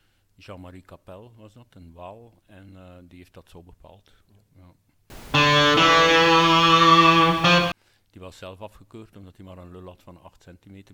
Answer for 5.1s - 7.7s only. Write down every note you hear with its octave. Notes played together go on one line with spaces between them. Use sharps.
D3
E3
F3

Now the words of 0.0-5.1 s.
Jean-Marie Capel was dat, een Waal, en uh, die heeft dat zo bepaald. Ja.